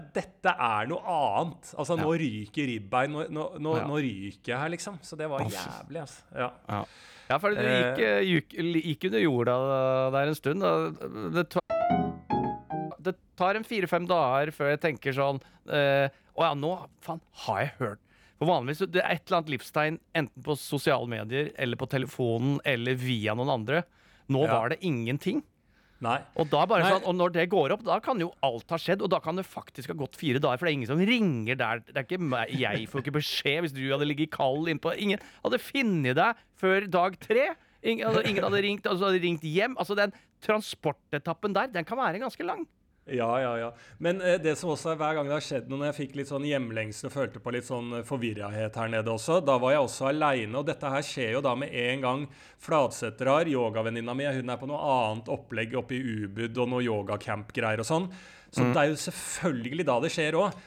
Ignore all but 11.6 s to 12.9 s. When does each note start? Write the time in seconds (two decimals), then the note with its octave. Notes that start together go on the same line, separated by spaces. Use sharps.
11.70 E5
11.80 F5
11.90 E2 C3 F3 G#3 F#5
12.30 C#2 B2 F#3 A3 G#5
12.43 G#5
12.70 D#3 F#3 G5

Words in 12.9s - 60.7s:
det tar en fire-fem dager før jeg tenker sånn eh, Å ja, nå faen, har jeg hørt For vanligvis det er et eller annet livstegn enten på sosiale medier eller på telefonen eller via noen andre. Nå Ja. var det ingenting. Nei. Og, da bare Nei. sånn, og når det går opp, da kan jo alt ha skjedd. Og da kan det faktisk ha gått fire dager, for det er ingen som ringer der. Det er ikke meg, Jeg får ikke beskjed hvis du hadde ligget kald innpå Ingen hadde funnet deg før dag tre. Ingen, altså, ingen hadde ringt, altså, hadde ringt hjem. Altså Den transportetappen der, den kan være ganske lang. Ja, ja, ja. Men eh, det som også er hver gang det har skjedd noe, når jeg fikk litt sånn hjemlengsel og følte på litt sånn eh, forvirrahet her nede også, da var jeg også aleine. Og dette her skjer jo da med en gang Fladsæter har yogavenninna mi, hun er på noe annet opplegg oppe i Ubud og noe yogacamp-greier og sånn. Så det er jo selvfølgelig da det skjer òg.